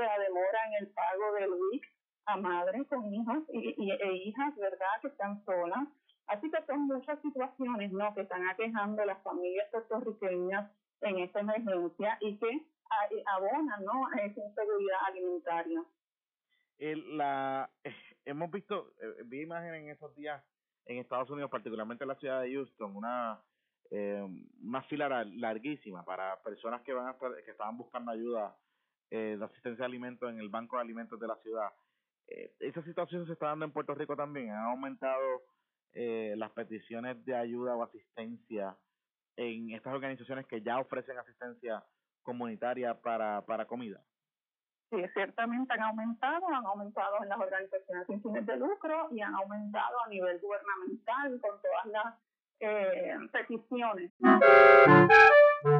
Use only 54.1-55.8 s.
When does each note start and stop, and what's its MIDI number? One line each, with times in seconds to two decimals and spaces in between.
54.23 54.34 56
54.23 54.34 57
54.23 54.34 59
54.23 54.34 60
54.23 54.34 64
54.23 54.34 66
54.41 54.83 67
54.41 54.83 68
54.41 54.83 72
54.41 54.83 73
54.41 54.83 76
54.41 54.83 77
54.87 55.01 46
54.87 55.01 50
54.87 55.01 54
54.87 55.01 62
54.87 55.01 65
55.09 55.29 69
55.09 55.29 79
55.09 55.29 80
55.29 55.52 74
55.64 55.76 50